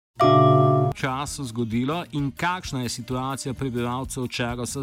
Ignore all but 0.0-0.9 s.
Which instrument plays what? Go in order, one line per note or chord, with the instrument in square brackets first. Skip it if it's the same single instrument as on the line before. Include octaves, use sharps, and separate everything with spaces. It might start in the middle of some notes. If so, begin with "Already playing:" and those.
[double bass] A#2 C#3 [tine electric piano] D4 F#4 F5 [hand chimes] E5 D6